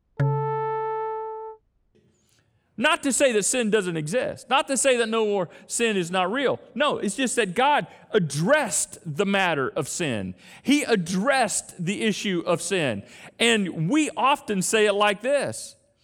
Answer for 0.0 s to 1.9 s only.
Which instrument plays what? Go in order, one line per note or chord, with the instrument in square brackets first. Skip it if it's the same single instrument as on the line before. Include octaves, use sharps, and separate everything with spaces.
[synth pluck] C#3 [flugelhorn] A4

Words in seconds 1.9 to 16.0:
Not to say that sin doesn't exist, not to say that no more sin is not real. No, it's just that God addressed the matter of sin. He addressed the issue of sin. And we often say it like this